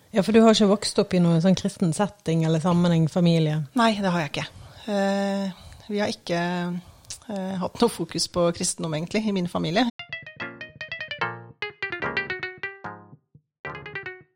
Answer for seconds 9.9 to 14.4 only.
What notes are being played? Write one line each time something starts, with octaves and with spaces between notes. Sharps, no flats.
F5
E5
D#5
A#2 F3 A#3 C#4 F4 E5
D#5
D#5
E5
D#5
D5
A#2 F3 A#3 A4
G#4
G4
F4
C#2 C#3 F3 A#3 G4
G4
F#4
F#4
G4
G#2 F3 G#3
D#2 D3 F3 G4
G#4
G#4
G4
F#4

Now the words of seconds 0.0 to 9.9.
Ja, For du har ikke vokst opp i noen sånn kristen setting eller sammenheng, familie? Nei, det har jeg ikke. Uh, vi har ikke uh, hatt noe fokus på kristendom, egentlig, i min familie.